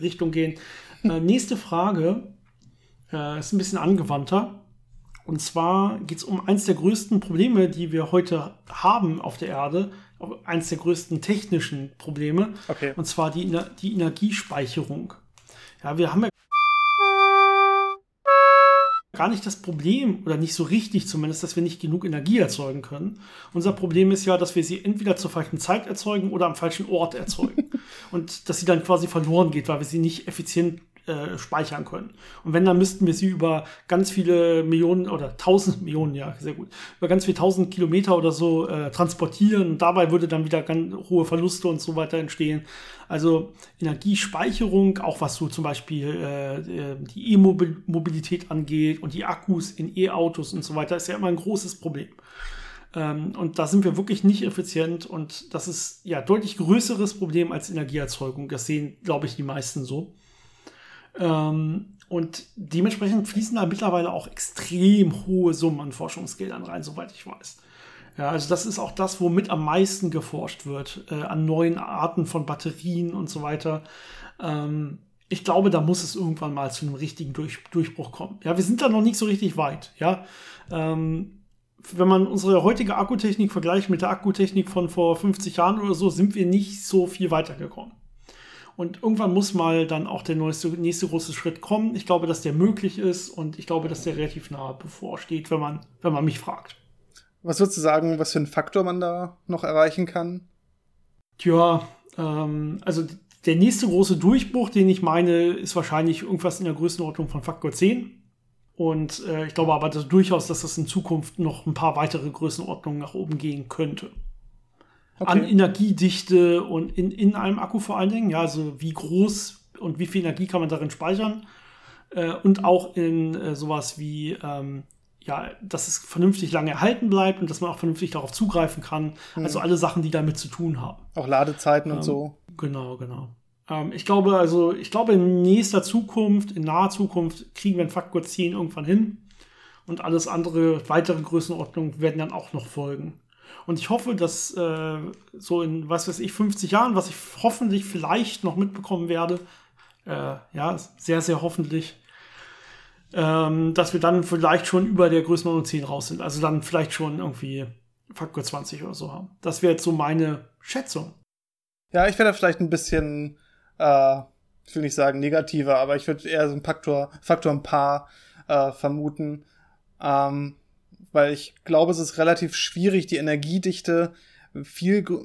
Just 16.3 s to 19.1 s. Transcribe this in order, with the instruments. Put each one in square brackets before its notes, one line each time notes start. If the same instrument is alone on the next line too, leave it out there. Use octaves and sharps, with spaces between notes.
[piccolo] D6
[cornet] G4
[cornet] C#5 [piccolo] E6